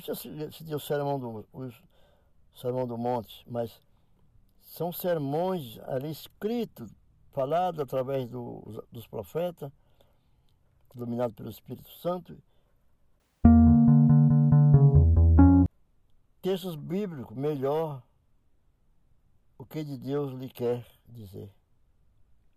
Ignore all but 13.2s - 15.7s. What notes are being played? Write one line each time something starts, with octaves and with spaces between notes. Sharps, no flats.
E2 A#3
D3
D3
D3
D3
D3
C#3
E2
E2
F2 C#4